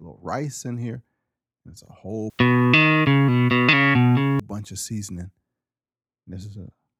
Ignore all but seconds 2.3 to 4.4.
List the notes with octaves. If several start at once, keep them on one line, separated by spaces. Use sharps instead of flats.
B2
D#3
C#3
B2
B2
D#3
C#3
B2
C#3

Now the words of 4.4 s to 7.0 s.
bunch of seasoning. This is a